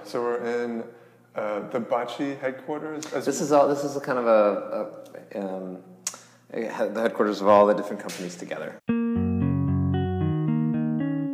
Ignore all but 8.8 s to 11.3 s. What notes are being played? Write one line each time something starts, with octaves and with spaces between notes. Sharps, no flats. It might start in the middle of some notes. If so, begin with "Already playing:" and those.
A#3
F#2
C#3
F#2
F#4
D#3
A#3
D#3
C#4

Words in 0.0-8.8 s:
So we're in uh, the Bocci headquarters. this is all. This is a kind of a, a um, the headquarters of all the different companies together.